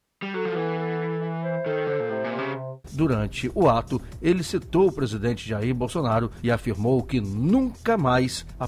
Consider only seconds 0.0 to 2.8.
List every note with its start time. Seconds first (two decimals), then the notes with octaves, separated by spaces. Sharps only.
0.22 G3
0.34 F#3 A4
0.45 F3
0.55 E3 B3
0.78 A4
1.00 E4
1.21 E4
1.43 C5
1.66 D#3 A4
1.87 D3 C5
2.00 A#2
2.09 A2 C3
2.24 A#2
2.32 C3
2.39 C#3
2.54 C3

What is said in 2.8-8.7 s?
Durante o ato, ele citou o presidente Jair Bolsonaro e afirmou que nunca mais a